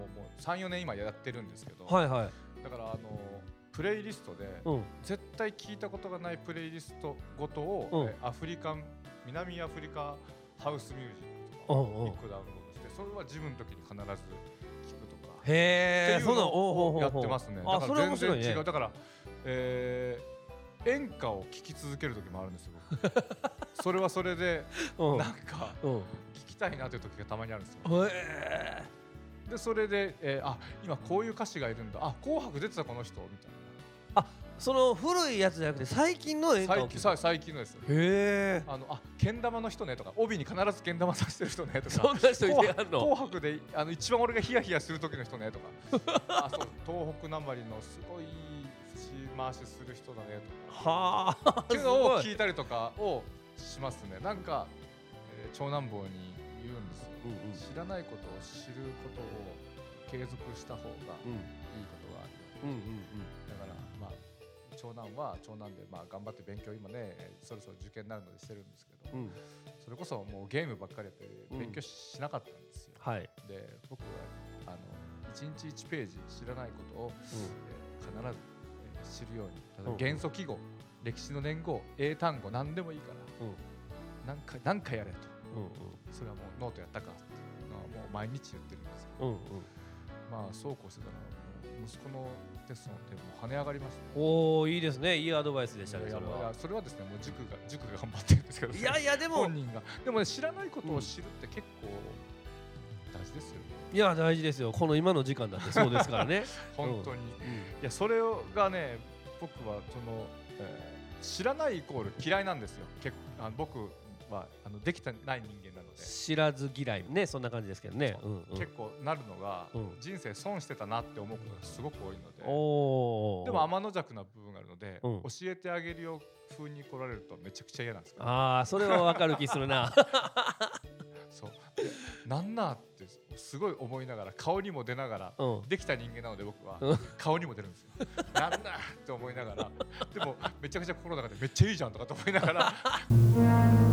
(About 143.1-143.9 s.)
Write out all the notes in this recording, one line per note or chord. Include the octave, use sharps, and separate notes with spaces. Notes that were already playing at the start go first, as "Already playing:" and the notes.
Already playing: C2 A#2
A1 A2 A#3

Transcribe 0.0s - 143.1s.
もう34年今やってるんですけど、はいはい。だからあのプレイリストで、うん絶対聞いたことがないプレイリストごとを、うんえーアフリカン南アフリカ ハウスミュージックとかうんをうん1個ダウンロードしてそれは自分の時に必ず聞くとか。へえっていうのをやってますね。だかあそれら全面白いね然違う。だから、えー演歌を聴き続ける時もあるんですよ。僕それはそれでうんなんかうん聞きたいなという時がたまにあるんですよ。へでそれで、えーあ今こういう歌詞がいるんだ。あ紅白出てたこの人？みたいその古いやつじゃなくて最近の演な。歌を最最近のですよ。へえ。あのあけん玉の人ねとか帯に必ずけん玉させてる人ねとか。そんな人いての？紅白であの一番俺がヒヤヒヤする時の人ねとか。あそう東北なまりのすごい節回しする人だねとか。はあっていうのを聞いたりとかをしますね。なんか、えー長男坊に言うんですよ。うんうん。知らないことを知ることを継続した方がいいうんことがあるうんうんだからまあ長男は長男でまあ頑張って勉強今ねえーそろそろ受験になるのでしてるんですけど、うん。うんそれこそもうゲームばっかりやって勉強しなかったんですよ、はい。で僕はあの 1日1ページ知らないことを、えー必ず、えー知るように例えばうん。元素記号、歴史の年号英単語何でもいいからうん。何回何回やれと。うんうん。それはもうノートやったかっていうのはもう毎日言ってるんですようんうん。まあそうこうしてたら息子のテストの点も跳ね上がりましたね。おおいいですね。いいアドバイスでしたねそれは。それはですねもう塾が塾が頑張ってるんですけど。ね、いやいや でも。本人が。でもね知らないことを知るって結構大事ですよね、いや大事ですよ。この今の時間だってそうですからね。本当に、いうん。やそれがね僕はその、えー知らないイコール嫌いなんですよ。結あの僕はあのできてない人間なので、知らず嫌い。ねそんな感じですけどね。そう。うんうん。結構なるのが、うん。人生損してたなって思うことがすごく多いので。でも天の弱な部分があるので、うん。教えてあげるよ風に来られるとめちゃくちゃ嫌なんですけど。ああそれはわかる気するなそう。でなんなってすごい思いながら顔にも出ながらうん。できた人間なので僕はうん。顔にも出るんですよ。なんだって思いながらでもめちゃくちゃ心の中でめっちゃいいじゃんとかと思いながら